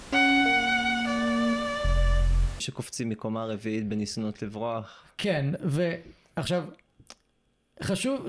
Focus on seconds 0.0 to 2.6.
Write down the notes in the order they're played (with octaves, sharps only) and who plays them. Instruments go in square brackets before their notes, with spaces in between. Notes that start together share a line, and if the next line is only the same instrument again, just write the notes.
[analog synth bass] C#4 [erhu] F#5
[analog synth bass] A#3
[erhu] D5
[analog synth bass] F1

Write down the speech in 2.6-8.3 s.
שקופצים מקומה רביעית בניסיונות לברוח. כן, ועכשיו, חשוב,